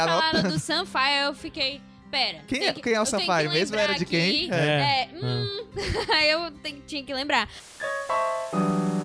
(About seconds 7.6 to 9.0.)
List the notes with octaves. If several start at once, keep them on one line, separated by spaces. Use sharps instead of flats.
C#5 D#5 G#6 A6
C5 D#5 E5 A5 B5 C#6
E3 F#3 G3 D4 D#6